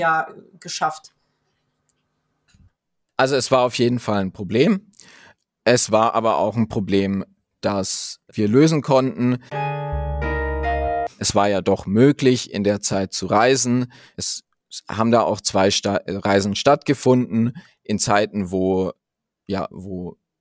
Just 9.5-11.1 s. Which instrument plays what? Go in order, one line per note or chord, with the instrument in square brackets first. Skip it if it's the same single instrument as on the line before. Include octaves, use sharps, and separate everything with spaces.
[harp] D3 G#4 G#5
[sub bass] C#2
[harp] D#4 E4 A#4
D#5 F5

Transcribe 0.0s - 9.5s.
Jahr geschafft? Also es war auf jeden Fall ein Problem. Es war aber auch ein Problem, das wir lösen konnten.